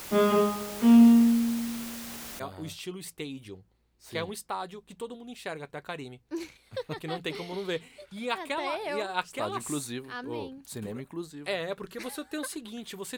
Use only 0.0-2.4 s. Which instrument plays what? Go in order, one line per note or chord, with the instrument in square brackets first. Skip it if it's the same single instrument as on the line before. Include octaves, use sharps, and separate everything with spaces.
[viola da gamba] G#3
A#3